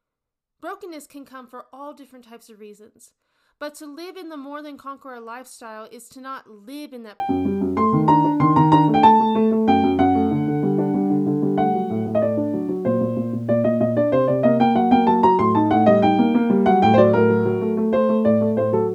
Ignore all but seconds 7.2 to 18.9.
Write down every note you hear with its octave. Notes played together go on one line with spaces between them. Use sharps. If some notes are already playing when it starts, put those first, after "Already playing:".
Already playing: G5
F#2
G3
F#2
A3 C6
D#3
D4 A#5
D4
D#3 C6
D#3 A#5
D4 A#5
A3
G5
A3 A5
A3
A3
A3
F#2 G5
F#2
F#2 F#5
A3
D3
D3
G3
D4
G3
D3
D3
G3
A3 F#5
F#3
A2
A2
D#5
A3 D5
D4
F#3
F#3
A#2 C5
A#2
A#2
A#2
A#2 D5
A#2 D#5
A#2 D#5
D4 D5
C3 C5
C3 D5
A#3 D#5
A#3 G5
F#3 F#5
A#3 G5
F#3 A5
F#3 A#5
A2 C6
D#4 A5
A2 F#5
G3 D#5
D#4 G5
A#3
A#3
G3
F#3 F#5
A2 G5
C5
F#3 D5
A2 A#4
F#3
F#3
A3
A3
A3 C5
A3
A2 D5
A3
A2 C5
F#3 A4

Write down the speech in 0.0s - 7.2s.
Brokenness can come for all different types of reasons. But to live in the more than conqueror lifestyle is to not live in that